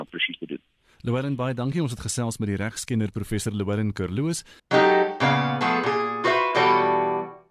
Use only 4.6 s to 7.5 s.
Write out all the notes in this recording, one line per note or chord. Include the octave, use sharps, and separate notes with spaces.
F#3 G#3 C#4 D#4 G4 A4
A#2 C#3 B3 D4 F5
F3 A3 B3 G#4 A4
A#2 G#4
F4 F#4 B4 C5 E5
B2 E3 G3 F#4 A4 C#5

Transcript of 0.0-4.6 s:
dan presies te doen. Llewellyn baie dankie. Ons het gesels met die regskenner professor Llewellyn Kerloos